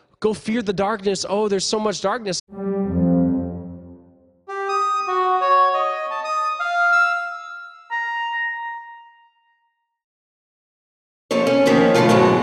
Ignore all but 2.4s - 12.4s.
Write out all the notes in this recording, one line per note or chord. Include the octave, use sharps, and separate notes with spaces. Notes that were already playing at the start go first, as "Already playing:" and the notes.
G3
F2
G4
D#6
F#4
C#5
D#5
A5
D#6
F5
E6
A#5
F3 A#3 A4 C#5
C#4
D#3 F3 A#3 C#4
D2 A2 E3 F3 A3 F4
G#2 B2 E3 F#3 G#3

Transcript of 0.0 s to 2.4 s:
go fear the darkness. Oh, there's so much darkness.